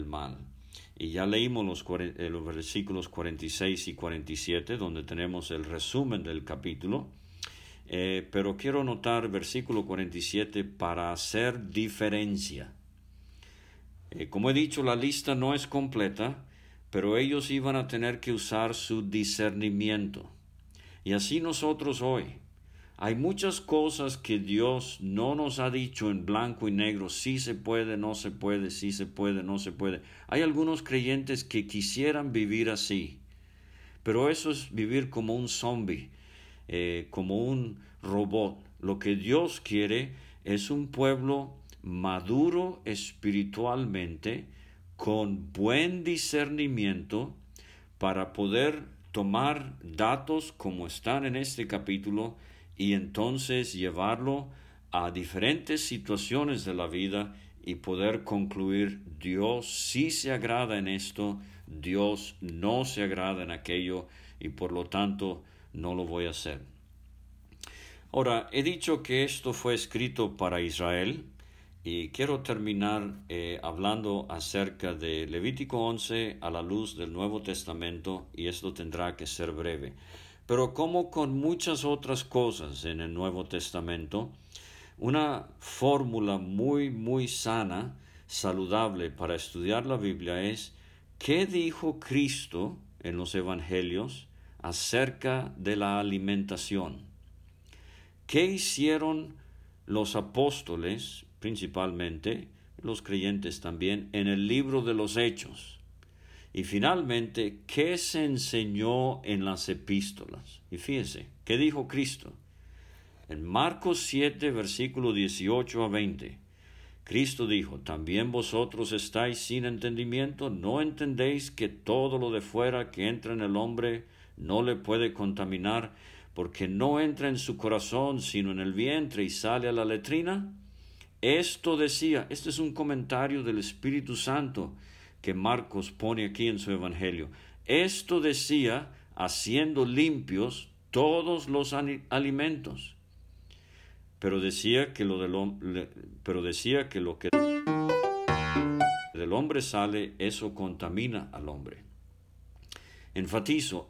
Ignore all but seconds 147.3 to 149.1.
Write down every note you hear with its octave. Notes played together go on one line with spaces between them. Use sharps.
D4
D#3
B4
G4
D#2
D3
F#5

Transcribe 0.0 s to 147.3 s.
mal. Y ya leímos los, eh, los, versículos 46 y 47, donde tenemos el resumen del capítulo. Eh, pero quiero notar versículo 47 para hacer diferencia. Eh, como he dicho, la lista no es completa, pero ellos iban a tener que usar su discernimiento. Y así nosotros hoy. Hay muchas cosas que Dios no nos ha dicho en blanco y negro, sí se puede, no se puede, sí se puede, no se puede. Hay algunos creyentes que quisieran vivir así, pero eso es vivir como un zombie, eh, como un robot. Lo que Dios quiere es un pueblo maduro espiritualmente, con buen discernimiento, para poder tomar datos como están en este capítulo y entonces llevarlo a diferentes situaciones de la vida y poder concluir Dios sí se agrada en esto, Dios no se agrada en aquello y por lo tanto no lo voy a hacer. Ahora, he dicho que esto fue escrito para Israel y quiero terminar eh, hablando acerca de Levítico 11 a la luz del Nuevo Testamento y esto tendrá que ser breve. Pero como con muchas otras cosas en el Nuevo Testamento, una fórmula muy, muy sana, saludable para estudiar la Biblia es ¿qué dijo Cristo en los Evangelios acerca de la alimentación? ¿Qué hicieron los apóstoles, principalmente, los creyentes también, en el libro de los Hechos? Y finalmente, ¿qué se enseñó en las epístolas? Y fíjese, ¿qué dijo Cristo? En Marcos 7, versículo 18 a 20, Cristo dijo, ¿también vosotros estáis sin entendimiento? ¿No entendéis que todo lo de fuera que entra en el hombre no le puede contaminar, porque no entra en su corazón, sino en el vientre y sale a la letrina? Esto decía, este es un comentario del Espíritu Santo, que Marcos pone aquí en su Evangelio. Esto decía haciendo limpios todos los alimentos. Pero decía, que lo del, pero decía que lo que